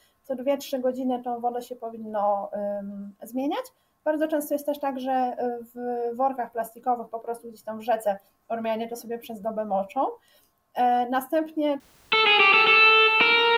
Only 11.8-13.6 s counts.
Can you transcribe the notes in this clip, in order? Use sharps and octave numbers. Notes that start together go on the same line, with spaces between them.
A4
G#4
G4
A4
A4
A#4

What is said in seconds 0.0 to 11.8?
Co 2-3 godziny tą wodę się powinno zmieniać. Bardzo często jest też tak, że e, w workach plastikowych po prostu gdzieś tam w rzece Ormianie to sobie przez dobę moczą. E, następnie